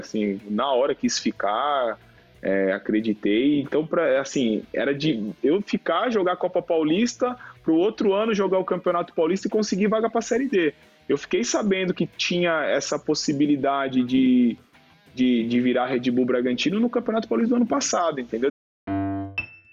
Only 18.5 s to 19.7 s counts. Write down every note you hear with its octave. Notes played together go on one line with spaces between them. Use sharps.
G2
E7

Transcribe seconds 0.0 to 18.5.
Assim, na hora quis ficar, é, acreditei. Então, pra, assim, era de eu ficar, jogar a Copa Paulista, para o outro ano jogar o Campeonato Paulista e conseguir vaga para a Série D. Eu fiquei sabendo que tinha essa possibilidade de de, de virar Red Bull Bragantino no Campeonato Paulista do ano passado, entendeu?